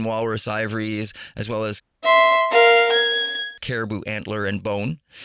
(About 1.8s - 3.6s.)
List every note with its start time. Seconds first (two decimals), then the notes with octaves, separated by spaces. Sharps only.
2.03 E5 C6
2.51 A#4 F5
2.93 G#6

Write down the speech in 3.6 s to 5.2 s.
caribou antler and bone.